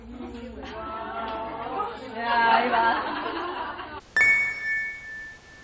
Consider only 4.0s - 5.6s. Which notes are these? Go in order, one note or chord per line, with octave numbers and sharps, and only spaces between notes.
A6 C#7